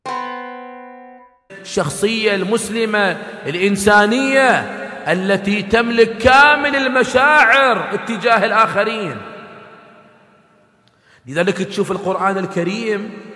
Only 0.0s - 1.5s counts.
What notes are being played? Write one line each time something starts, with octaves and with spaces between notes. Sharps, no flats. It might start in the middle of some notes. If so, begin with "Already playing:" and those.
B3 C4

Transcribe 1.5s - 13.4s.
الشخصية المسلمة الإنسانية التي تملك كامل المشاعر اتجاه الآخرين. لذلك تشوف القرآن الكريم